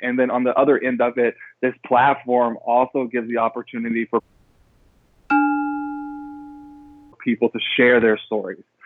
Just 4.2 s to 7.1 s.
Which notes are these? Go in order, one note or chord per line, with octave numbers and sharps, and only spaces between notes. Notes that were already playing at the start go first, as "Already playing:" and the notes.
D4 G#5 F6 E7